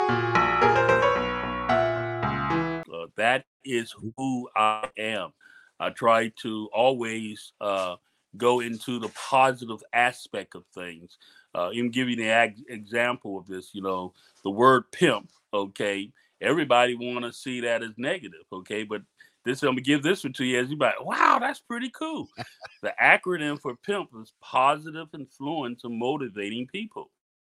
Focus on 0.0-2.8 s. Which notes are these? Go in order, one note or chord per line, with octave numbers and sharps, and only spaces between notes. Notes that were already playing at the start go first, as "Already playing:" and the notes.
Already playing: F#4 G#4
A#2
A#1
A#2 G#4 A#4
A#4 C5
A#1 A#4 C5
B4 C#5
B1
B1
A#2 E5 F#5
A#2
C#2
E3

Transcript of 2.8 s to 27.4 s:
Uh, that is who I am. I try to always uh, go into the positive aspect of things. Uh, even give you the ag- example of this, you know, the word pimp, okay? Everybody want to see that as negative, okay? But this I'm gonna give this one to you as you like, wow, that's pretty cool. the acronym for PIMP is positive influence of motivating people.